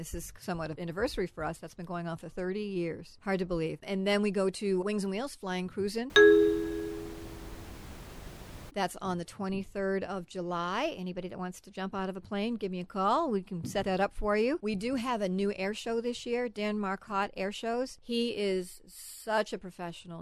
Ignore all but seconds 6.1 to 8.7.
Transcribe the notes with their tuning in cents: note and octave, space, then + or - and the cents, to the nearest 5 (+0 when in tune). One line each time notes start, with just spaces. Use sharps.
E4 +0 G#4 +0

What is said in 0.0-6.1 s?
This is somewhat of an anniversary for us. That's been going on for 30 years. Hard to believe. And then we go to Wings and Wheels Flying Cruising.